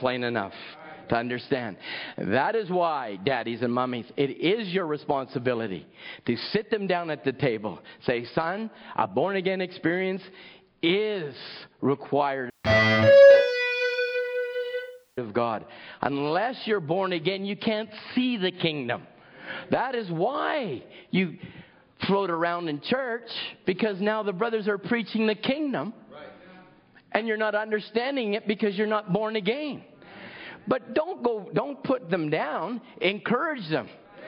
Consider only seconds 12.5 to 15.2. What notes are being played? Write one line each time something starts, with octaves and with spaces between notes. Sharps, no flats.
A2 E5
C#5
B4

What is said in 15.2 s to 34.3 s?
of God. Unless you're born again, you can't see the kingdom. That is why you float around in church because now the brothers are preaching the kingdom and you're not understanding it because you're not born again. But don't go, don't put them down. Encourage them.